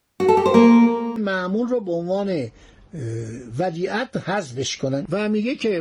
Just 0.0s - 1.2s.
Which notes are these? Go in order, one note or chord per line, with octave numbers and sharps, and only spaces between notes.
F#4
A4
G4
C5
A#3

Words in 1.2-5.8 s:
معمون رو به عنوان ودیعت حذفش کنن. و میگه که